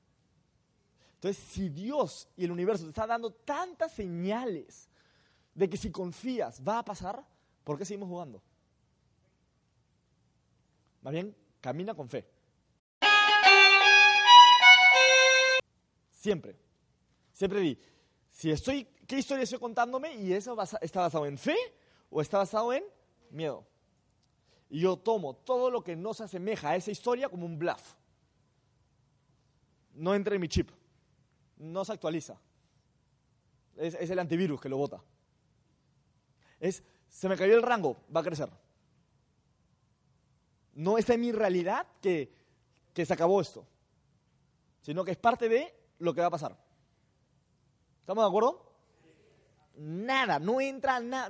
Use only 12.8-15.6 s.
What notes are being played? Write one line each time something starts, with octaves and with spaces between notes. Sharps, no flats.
G#4
G4
G#5
B5
F#5
C5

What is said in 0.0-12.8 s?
Entonces, si Dios y el universo te está dando tantas señales de que si confías va a pasar, ¿por qué seguimos jugando? Más bien, camina con fe.